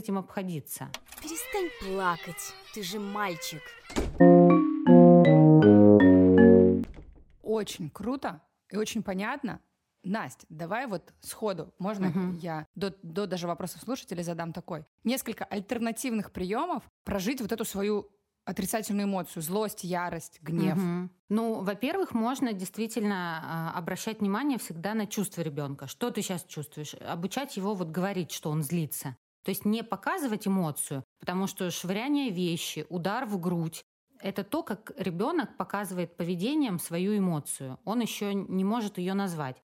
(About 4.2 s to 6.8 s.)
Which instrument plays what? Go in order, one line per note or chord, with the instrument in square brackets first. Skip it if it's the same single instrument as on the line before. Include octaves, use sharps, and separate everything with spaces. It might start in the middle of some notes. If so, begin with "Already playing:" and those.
Already playing: [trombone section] F3 [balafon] C#4
[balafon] D#4
[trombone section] F3 [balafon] B3
[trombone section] D#3 [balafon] C#5
[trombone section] G#2 [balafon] G#4
[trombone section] F#2 [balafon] C#4
[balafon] A#3